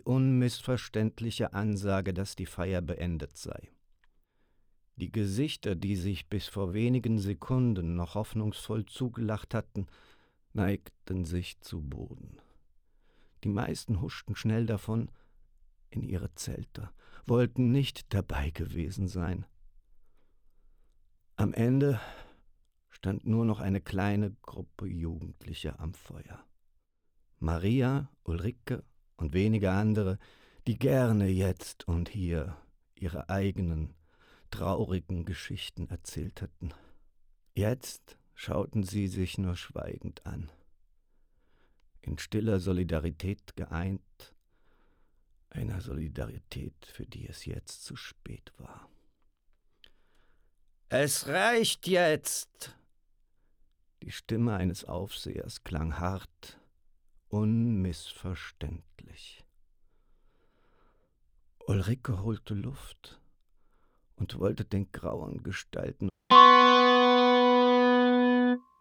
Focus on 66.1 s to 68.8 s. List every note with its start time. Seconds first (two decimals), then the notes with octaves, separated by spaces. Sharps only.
66.31 B3 C6 C#6